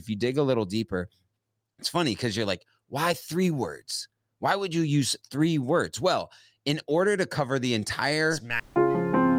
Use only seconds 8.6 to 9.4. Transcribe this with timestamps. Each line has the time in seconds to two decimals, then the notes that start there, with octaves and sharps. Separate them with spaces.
8.76 C#3 F4
8.94 F3
9.13 F3 C4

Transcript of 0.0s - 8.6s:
If you dig a little deeper, it's funny because you're like, why three words? Why would you use three words? Well, in order to cover the entire